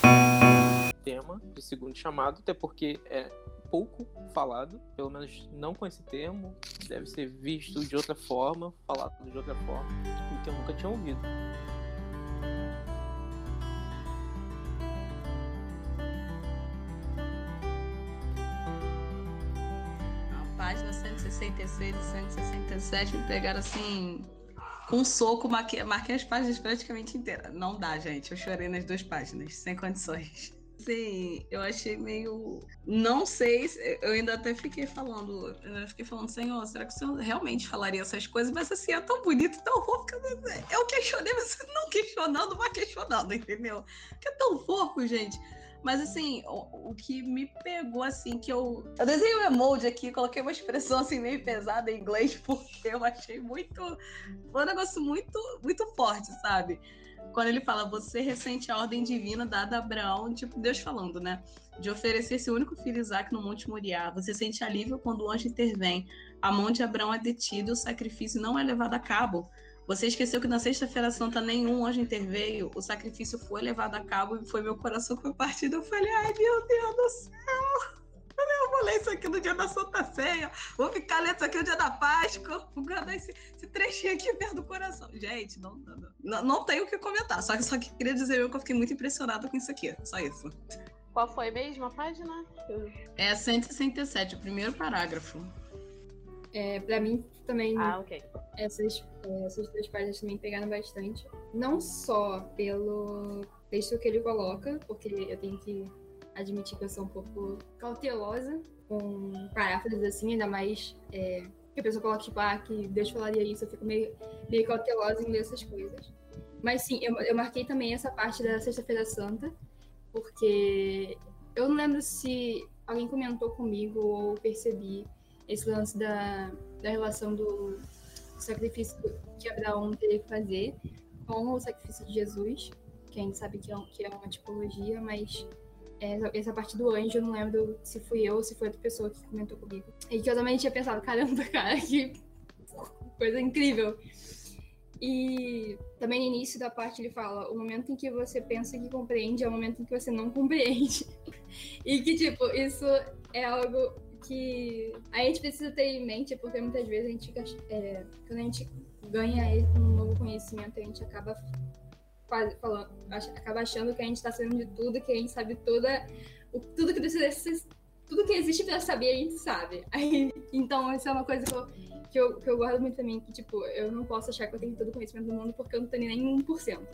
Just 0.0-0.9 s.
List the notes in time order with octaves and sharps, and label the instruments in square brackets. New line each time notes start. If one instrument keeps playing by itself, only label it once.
[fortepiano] B2 [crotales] D#7
[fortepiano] B2 [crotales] D#7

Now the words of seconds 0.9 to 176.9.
tema, de segundo chamado, até porque é pouco falado, pelo menos não com esse termo, deve ser visto de outra forma, falado de outra forma, que eu nunca tinha ouvido. A página 166 e 167 me pegaram assim com um soco, marquei, marquei as páginas praticamente inteiras. Não dá, gente. Eu chorei nas duas páginas, sem condições. Sim, eu achei meio. Não sei, eu ainda até fiquei falando, eu fiquei falando, Senhor, será que o Senhor realmente falaria essas coisas? Mas assim, é tão bonito, tão fofo eu, eu questionei, mas não questionando, mas questionando, entendeu? Que é tão fofo, gente. Mas assim, o, o, que me pegou assim, que eu. Eu desenhei um emoji aqui, coloquei uma expressão assim meio pesada em inglês, porque eu achei muito. Foi um negócio muito, muito forte, sabe? Quando ele fala, você ressente a ordem divina dada a Abraão, tipo, Deus falando, né? De oferecer seu único filho Isaac no Monte Moriá. Você sente alívio quando o anjo intervém. A mão de Abraão é detida o sacrifício não é levado a cabo. Você esqueceu que na Sexta-feira Santa nenhum anjo interveio, o sacrifício foi levado a cabo e foi meu coração que foi partido. Eu falei, ai meu Deus do céu! Eu vou ler isso aqui no dia da Santa Ceia, vou ficar lendo isso aqui no dia da Páscoa, vou guardar esse, esse trechinho aqui perto do coração. Gente, não, não, não, não tenho o que comentar, só que só que queria dizer que eu fiquei muito impressionada com isso aqui, só isso. Qual foi mesmo a página? É 167, o primeiro parágrafo. É, pra mim também. Ah, ok. Essas, é, essas duas páginas também pegaram bastante. Não só pelo texto que ele coloca, porque eu tenho que admitir que eu sou um pouco cautelosa com paráfrases assim, ainda mais é, que a pessoa coloca, tipo, ah, que Deus falaria isso, eu fico meio, meio cautelosa em ler essas coisas. Mas sim, eu, eu marquei também essa parte da Sexta-feira Santa, porque eu não lembro se alguém comentou comigo ou percebi esse lance da, da relação do sacrifício que Abraão teria que fazer com o sacrifício de Jesus, que a gente sabe que é, que é uma tipologia, mas essa, essa parte do anjo, eu não lembro se fui eu ou se foi outra pessoa que comentou comigo. E que eu também tinha pensado, caramba, cara, que coisa incrível. E também no início da parte ele fala: o momento em que você pensa que compreende é o momento em que você não compreende. e que, tipo, isso é algo que a gente precisa ter em mente, porque muitas vezes a gente. É, quando a gente ganha um novo conhecimento, a gente acaba falando, acaba achando que a gente está sabendo de tudo, que a gente sabe toda. Tudo que precisa tudo que existe para saber, a gente sabe. Aí, então, isso é uma coisa que eu, que eu, que eu guardo muito também, que, tipo, eu não posso achar que eu tenho todo o conhecimento do mundo porque eu não tenho nem 1%.